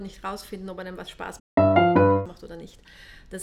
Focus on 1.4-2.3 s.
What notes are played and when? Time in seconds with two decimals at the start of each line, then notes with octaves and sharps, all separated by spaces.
1.57 G2 E5
1.76 F3 F5
1.95 G2 B4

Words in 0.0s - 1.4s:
nicht rausfinden, ob einem was Spaß